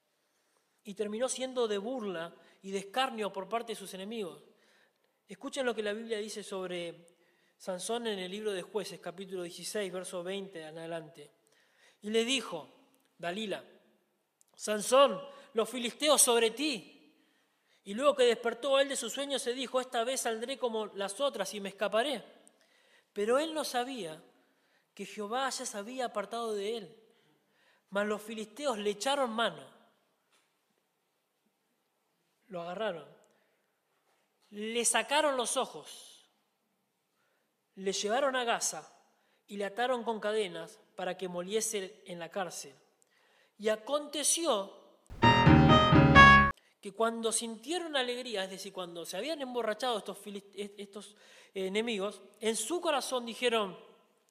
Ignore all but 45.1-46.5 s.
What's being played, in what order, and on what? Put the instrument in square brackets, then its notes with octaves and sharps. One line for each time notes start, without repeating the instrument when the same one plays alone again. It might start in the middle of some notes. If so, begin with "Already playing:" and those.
[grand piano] E1 [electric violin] A#5
[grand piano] D#2 C#3
[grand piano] E1 [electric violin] D#5
[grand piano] D#2 C#3
[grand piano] C#2 [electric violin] C#5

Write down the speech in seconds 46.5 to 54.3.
que cuando sintieron alegría, es decir, cuando se habían emborrachado estos, estos enemigos, en su corazón dijeron,